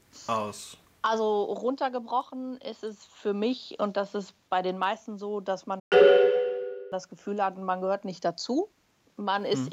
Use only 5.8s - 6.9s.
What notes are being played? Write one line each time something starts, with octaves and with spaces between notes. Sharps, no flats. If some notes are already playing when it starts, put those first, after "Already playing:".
G4 G#4 B4 C#5 F#5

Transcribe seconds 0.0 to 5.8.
aus? Also runtergebrochen ist es für mich, und das ist bei den meisten so, dass man